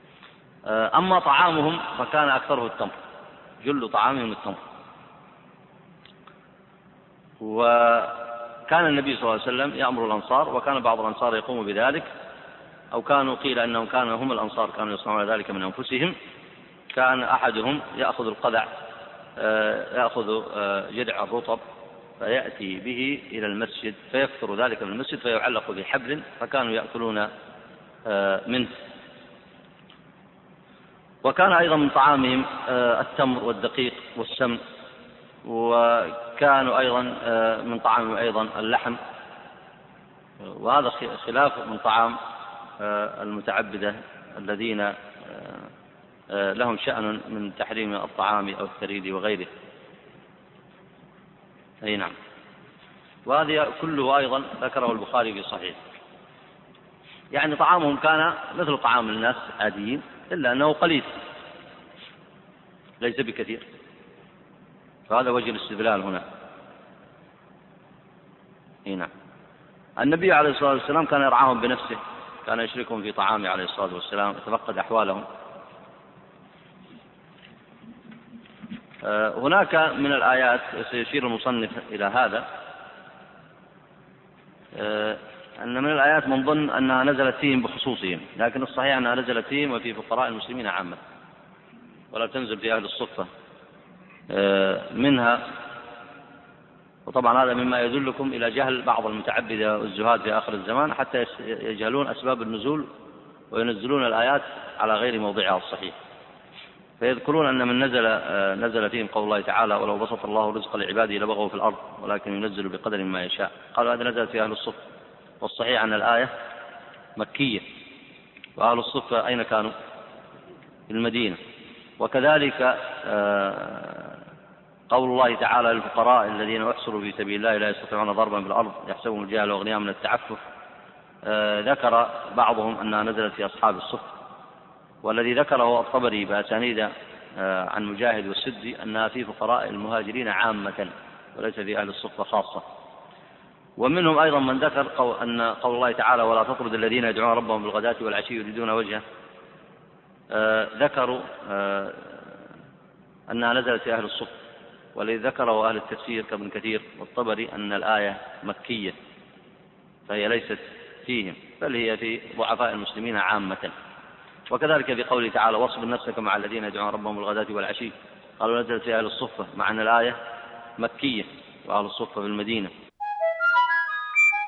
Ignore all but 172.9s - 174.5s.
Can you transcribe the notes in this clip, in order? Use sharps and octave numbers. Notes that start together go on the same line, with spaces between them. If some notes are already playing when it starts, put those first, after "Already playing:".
G#5
E5
F6
B5
G#6
D#6
D7
G#5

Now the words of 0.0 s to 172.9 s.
آه، أما طعامهم فكان أكثره التمر جل طعامهم التمر. وكان النبي صلى الله عليه وسلم يأمر الأنصار وكان بعض الأنصار يقوم بذلك أو كانوا قيل أنهم كانوا هم الأنصار كانوا يصنعون ذلك من أنفسهم. كان أحدهم يأخذ القذع آه، يأخذ آه، جدع الرطب فيأتي به إلى المسجد فيكثر ذلك من المسجد فيعلق بحبل فكانوا يأكلون آه، منه. وكان أيضا من طعامهم التمر والدقيق والسمن وكانوا أيضا آه، من طعامهم أيضا اللحم. وهذا خلاف من طعام آه، المتعبدة الذين آه، لهم شأن من تحريم الطعام أو الثريد وغيره. أي نعم. وهذه كله أيضا ذكره البخاري في صحيح. يعني طعامهم كان مثل طعام الناس عاديين إلا أنه قليل. ليس بكثير. فهذا وجه الاستدلال هنا. أي نعم. النبي عليه الصلاة والسلام كان يرعاهم بنفسه كان يشركهم في طعامه عليه الصلاة والسلام يتفقد أحوالهم آه، هناك من الآيات سيشير المصنف إلى هذا. آه، أن من الآيات من ظن أنها نزلت فيهم بخصوصهم لكن الصحيح أنها نزلت فيهم وفي فقراء المسلمين عامة. ولا تنزل في أهل الصفة آه، منها وطبعا هذا مما يدلكم إلى جهل بعض المتعبدة والزهاد في آخر الزمان حتى يجهلون أسباب النزول وينزلون الآيات على غير موضعها الصحيح. فيذكرون أن من نزل آه، نزل فيهم قول الله تعالى ولو بسط الله رزق لعباده لبغوا في الأرض ولكن ينزل بقدر ما يشاء. قالوا هذا نزل في أهل الصف والصحيح أن الآية مكية. وأهل الصفة أين كانوا؟ في المدينة. وكذلك آه، قول الله تعالى للفقراء الذين أحصروا في سبيل الله لا يستطيعون ضربا في الأرض يحسبهم الجهل وأغنياء من التعفف. آه، ذكر بعضهم أنها نزلت في أصحاب الصف. والذي ذكره الطبري بأسانيد آه، عن مجاهد والسدي أنها في فقراء المهاجرين عامة وليس في أهل الصفة خاصة. ومنهم أيضا من ذكر أن قول الله تعالى ولا تطرد الذين يدعون ربهم بالغداة والعشي يريدون وجهه. آه، ذكروا أنها نزلت في أهل الصف والذي ذكره أهل التفسير كابن كثير والطبري أن الآية مكية فهي ليست فيهم بل هي في ضعفاء المسلمين عامة. وكذلك في قوله تعالى واصبر نفسك مع الذين يدعون ربهم بالغداة والعشي. قالوا نزلت في أهل الصفة مع أن الآية مكية وأهل الصفة في المدينة.